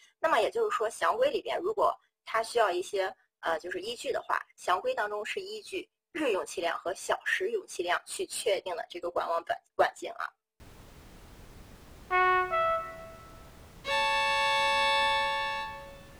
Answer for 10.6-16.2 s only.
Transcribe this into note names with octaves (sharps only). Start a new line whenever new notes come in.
F#4
E5
C#5 A5